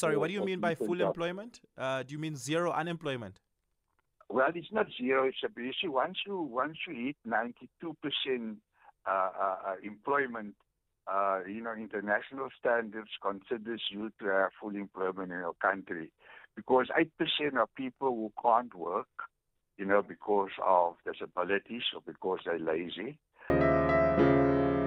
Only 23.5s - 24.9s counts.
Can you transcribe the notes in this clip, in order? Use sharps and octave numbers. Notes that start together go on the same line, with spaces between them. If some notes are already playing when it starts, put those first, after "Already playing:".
Already playing: D#2 C#3 F3 D#5
E5
E5
C#3 F3